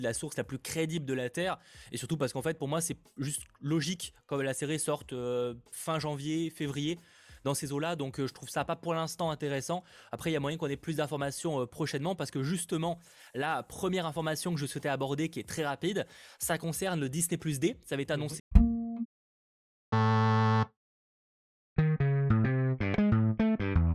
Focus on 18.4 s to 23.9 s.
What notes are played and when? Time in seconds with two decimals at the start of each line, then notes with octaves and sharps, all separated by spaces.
18.55 A#3
19.92 A2
21.78 D#3
22.00 C#3
22.30 A2
22.44 C3
22.80 G2
22.98 G#3
23.12 A2
23.39 A3
23.60 G2
23.75 E2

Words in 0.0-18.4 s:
de la source la plus crédible de la Terre. Et surtout parce qu'en fait pour moi c'est juste logique quand la série sorte euh, fin janvier, février dans ces eaux-là. Donc euh, je trouve ça pas pour l'instant intéressant. Après, il y a moyen qu'on ait plus d'informations euh, prochainement parce que justement, la première information que je souhaitais aborder, qui est très rapide, ça concerne le Disney Plus D. Ça avait été annoncé mhm.